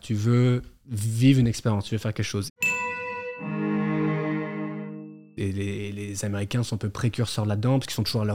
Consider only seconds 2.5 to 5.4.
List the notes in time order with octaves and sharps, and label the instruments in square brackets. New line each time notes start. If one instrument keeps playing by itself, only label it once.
[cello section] B4 [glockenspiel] E7
[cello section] D#3 G#3